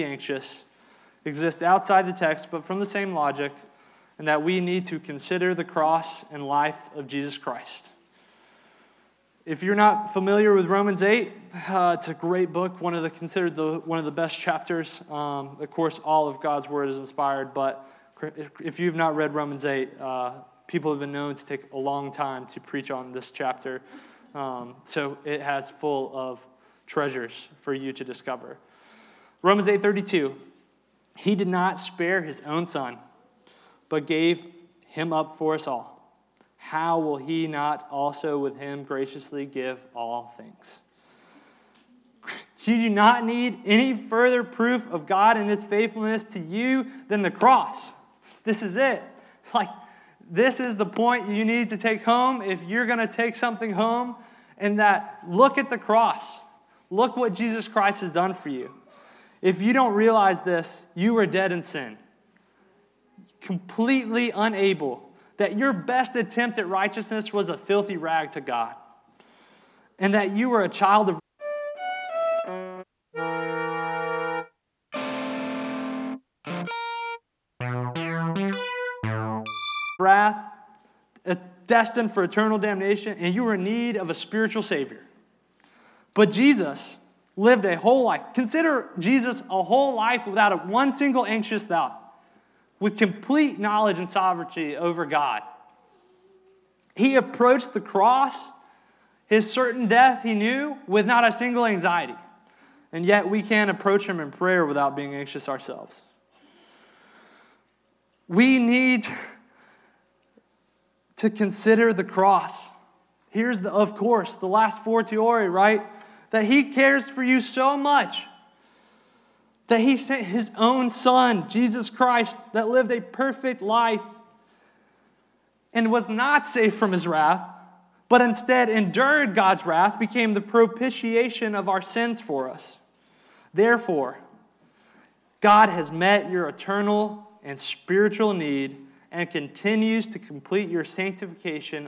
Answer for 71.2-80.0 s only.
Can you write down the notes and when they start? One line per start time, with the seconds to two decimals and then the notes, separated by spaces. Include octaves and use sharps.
71.42 D5
71.78 F#5
72.13 E5
72.48 F#3
73.15 E3 A#4
74.94 A3 C4 D5
76.47 D3 F3
76.67 A#4 A#5
77.60 B2
77.95 E3
78.35 G3
78.53 B4
79.03 A2
79.46 D6